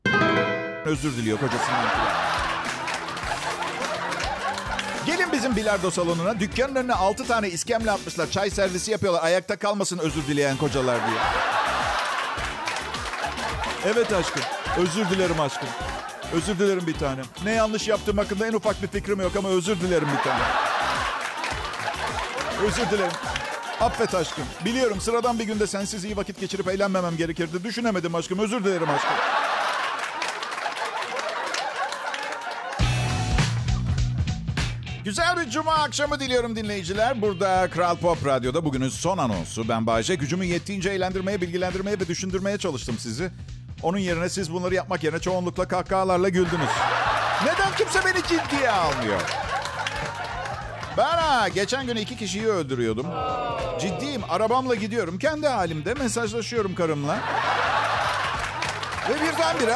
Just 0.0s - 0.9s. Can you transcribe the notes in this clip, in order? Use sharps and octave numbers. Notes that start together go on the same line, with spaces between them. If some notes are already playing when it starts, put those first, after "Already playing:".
C5
G#4
E4
C5
B4